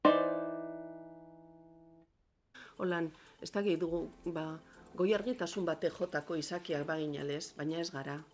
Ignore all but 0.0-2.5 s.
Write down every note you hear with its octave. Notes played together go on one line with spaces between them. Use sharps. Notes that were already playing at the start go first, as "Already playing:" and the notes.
E3 D#4 C5 D5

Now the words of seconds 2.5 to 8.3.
holan, ez da dugu, ba, goiargitasun bate jotako izakiak baginalez, baina ez gara,